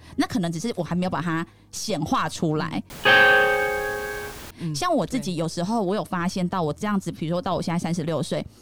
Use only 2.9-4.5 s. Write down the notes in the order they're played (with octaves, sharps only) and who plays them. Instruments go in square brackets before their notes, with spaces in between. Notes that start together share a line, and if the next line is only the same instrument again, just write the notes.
[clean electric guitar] G#4 C5 C#5 F#5 G5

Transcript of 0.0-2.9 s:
那可能只是我还没有把它显化出来。